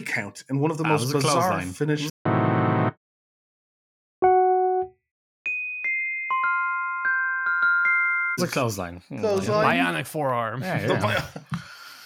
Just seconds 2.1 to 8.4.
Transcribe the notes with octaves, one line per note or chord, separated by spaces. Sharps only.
A2 C3 D#3 E3 F#3
F#4 F#5
D#7
C7
C6
F6
G6
F6
F6
C7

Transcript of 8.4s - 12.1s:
It was a clothesline. clothesline. Bionic forearm. Yeah, yeah.